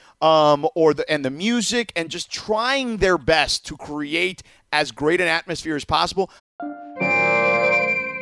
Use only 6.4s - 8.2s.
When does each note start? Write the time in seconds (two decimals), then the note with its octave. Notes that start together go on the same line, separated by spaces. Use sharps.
6.60 D4 F5
7.00 A#2 D#3 F#3 C#4 C5 D7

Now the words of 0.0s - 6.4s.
um, or the and the music and just trying their best to create as great an atmosphere as possible.